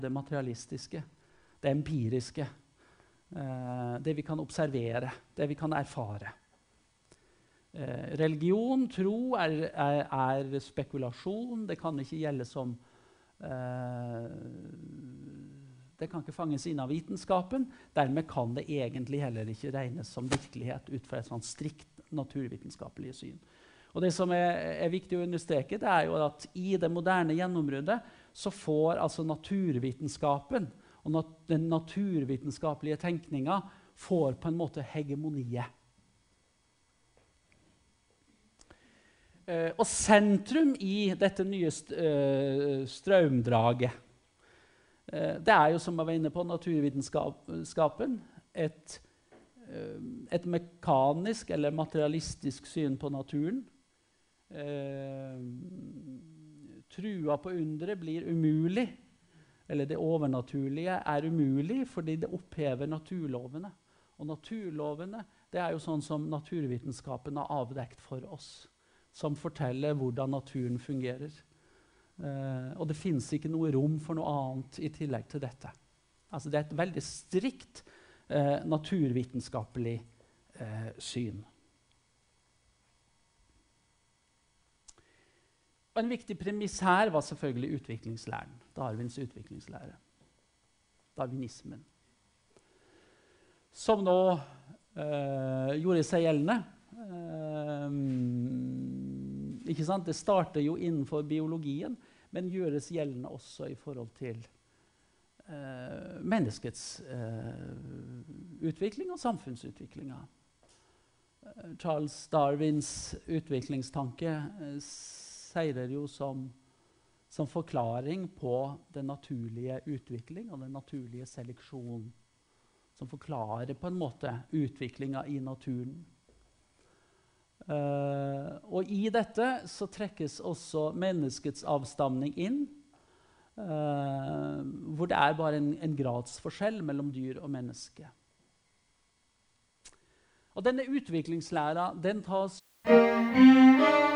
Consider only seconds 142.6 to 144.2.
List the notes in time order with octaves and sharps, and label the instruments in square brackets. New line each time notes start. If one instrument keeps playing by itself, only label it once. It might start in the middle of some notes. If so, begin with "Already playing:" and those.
[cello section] A#3 [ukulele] G4 A#4 D#5
[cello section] C4
[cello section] D4 [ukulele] D#4 G#4 C5 D#5